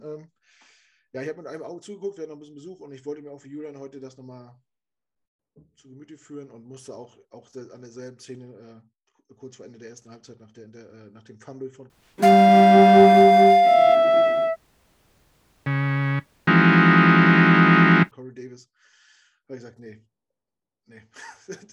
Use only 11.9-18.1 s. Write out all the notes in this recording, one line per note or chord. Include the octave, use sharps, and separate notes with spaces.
G3 G4 F5
E5
C#3
E3 F3 G#3 C4 D#4 F#4